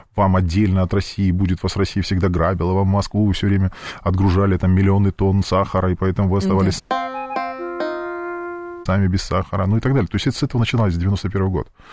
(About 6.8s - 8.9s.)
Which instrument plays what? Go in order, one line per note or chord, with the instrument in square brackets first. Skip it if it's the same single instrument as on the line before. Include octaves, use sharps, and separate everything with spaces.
[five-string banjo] C4 [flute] F5
[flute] G#5
G#5
[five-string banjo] C4 [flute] F5
[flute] F4
[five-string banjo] D#4